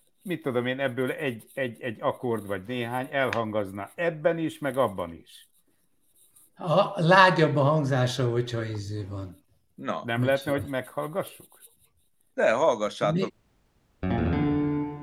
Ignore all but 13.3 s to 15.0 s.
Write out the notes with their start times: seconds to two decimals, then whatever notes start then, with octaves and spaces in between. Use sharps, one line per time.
14.03 F#2
14.11 A#2
14.18 E2
14.25 F2
14.33 D3